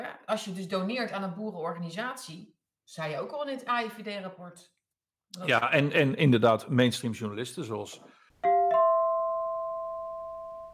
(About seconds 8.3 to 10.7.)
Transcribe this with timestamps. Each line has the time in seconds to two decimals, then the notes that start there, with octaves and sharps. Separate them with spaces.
8.44 G4 F5
8.71 E5 C6